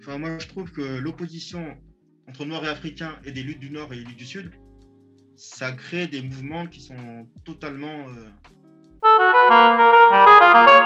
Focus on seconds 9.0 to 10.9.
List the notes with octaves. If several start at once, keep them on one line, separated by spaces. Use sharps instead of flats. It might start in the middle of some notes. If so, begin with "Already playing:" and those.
A4
F#4
B4
A#3
A#4
A#4
G3
G#4
F4
A#3
C#5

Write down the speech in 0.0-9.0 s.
Enfin, moi, je trouve que l'opposition entre Noirs et Africains et des luttes du Nord et des luttes du Sud, ça crée des mouvements qui sont totalement euh,